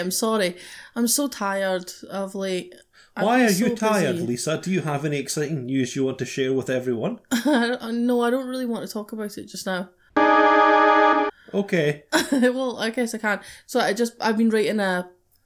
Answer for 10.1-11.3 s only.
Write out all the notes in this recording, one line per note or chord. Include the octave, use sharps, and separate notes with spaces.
D4 D#4 G#4